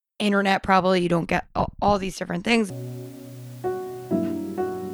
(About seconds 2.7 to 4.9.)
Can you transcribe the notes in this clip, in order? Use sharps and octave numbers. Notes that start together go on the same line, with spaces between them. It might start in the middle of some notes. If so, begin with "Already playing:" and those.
Already playing: B2 C#4 F#4
F#4
G2 F#3 A#3 D4 E4
F#4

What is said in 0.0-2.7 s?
internet probably, you don't get all, all these different things.